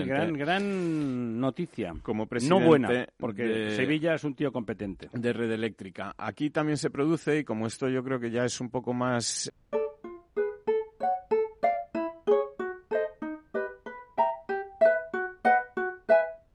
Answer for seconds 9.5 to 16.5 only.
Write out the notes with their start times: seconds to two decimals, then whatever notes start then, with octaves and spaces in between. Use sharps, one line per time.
9.73 A4 D5
10.04 F4
10.36 G#4 B4
10.67 A4
11.00 C#5 F#5
11.31 A4
11.63 D5 F5
11.95 E4
12.27 G#4 C#5
12.59 F#4
12.91 A4 C5 D#5
13.22 D#4
13.54 G4 B4 D#5
13.86 B4
14.17 E5 G5 A#5
14.49 G4
14.81 B4 E5
15.13 F#4
15.45 B4 D#5 F#5
15.77 F#4
16.09 B4 E5 G#5